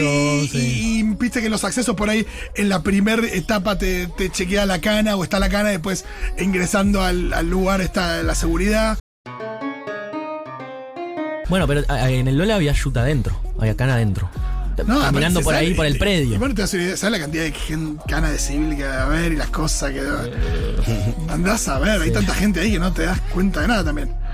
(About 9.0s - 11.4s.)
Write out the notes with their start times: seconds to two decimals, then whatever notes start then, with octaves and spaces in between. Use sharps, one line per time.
9.26 B2
9.40 A3
9.61 C#4
9.87 G#3
10.13 D#4
10.46 C3
10.60 C4
10.96 F4
11.17 D#4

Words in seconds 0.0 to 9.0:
Sí, sí. Y, y viste que los accesos por ahí en la primera etapa te, te chequea la cana o está la cana, después ingresando al, al lugar está la seguridad.